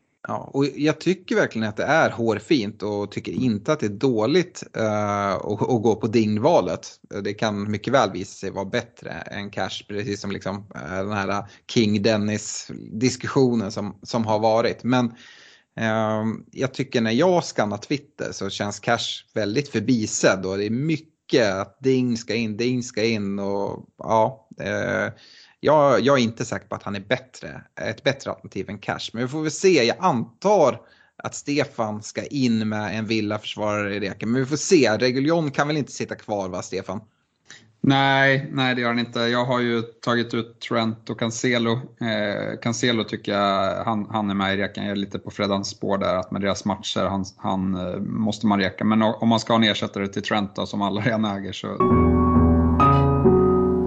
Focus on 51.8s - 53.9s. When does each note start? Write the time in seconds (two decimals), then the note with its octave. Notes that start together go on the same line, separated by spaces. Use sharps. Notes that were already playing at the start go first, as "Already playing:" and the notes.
Already playing: B2 F#3 C#6
51.90 E2
52.35 E2
52.79 C#3 D#6
53.24 F#3